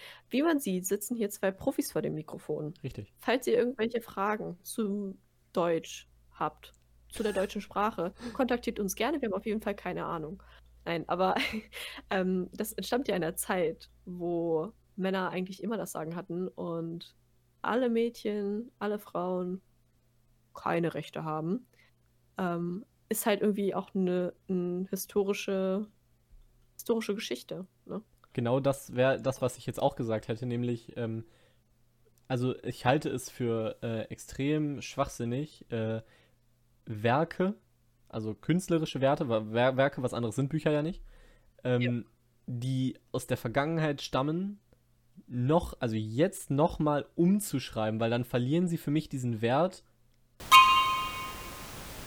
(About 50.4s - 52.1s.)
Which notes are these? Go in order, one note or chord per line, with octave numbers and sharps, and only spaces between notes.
C6 D#6 C#7 D#7 F7 G7